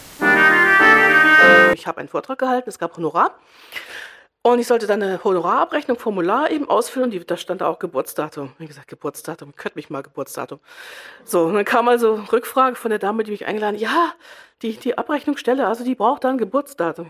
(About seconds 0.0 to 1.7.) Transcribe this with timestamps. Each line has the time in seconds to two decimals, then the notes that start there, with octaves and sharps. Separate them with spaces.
0.21 D#3 G3 A#3 D4
0.35 D#4
0.50 F4
0.65 G4
0.80 D#3 A#3 D4 A4
0.94 G4
1.08 D#4
1.24 D#4
1.38 G2 F3 C4 F4 A4